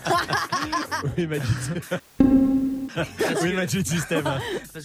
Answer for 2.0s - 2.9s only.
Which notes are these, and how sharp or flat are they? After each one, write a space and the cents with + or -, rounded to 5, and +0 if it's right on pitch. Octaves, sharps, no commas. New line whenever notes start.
C4 +35